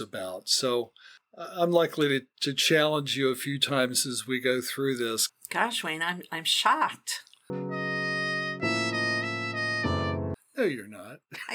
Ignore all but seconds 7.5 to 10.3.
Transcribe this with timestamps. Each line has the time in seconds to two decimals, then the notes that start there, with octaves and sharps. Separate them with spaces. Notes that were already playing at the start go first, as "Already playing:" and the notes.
Already playing: C#3 F#3 B3
7.72 D#5
8.62 A2 F3 A#3 C#4 E4 E5
8.92 D#5
9.23 E5
9.54 D#5
9.83 F#2 C#3 E3 A3 C4 D5